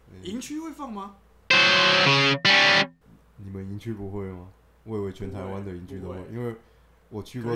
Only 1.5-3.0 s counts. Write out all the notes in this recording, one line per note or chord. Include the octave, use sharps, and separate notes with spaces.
F#3 C5
C#3
G3 C#4